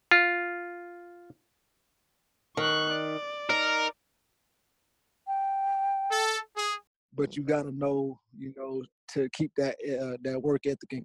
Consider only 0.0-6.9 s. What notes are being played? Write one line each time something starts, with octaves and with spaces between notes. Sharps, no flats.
F4
D#3 C#6 F#6
D5
D#4 A#4
G5
A4
G#4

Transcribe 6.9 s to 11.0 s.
but you got to know, you know, to keep that uh, that work ethic and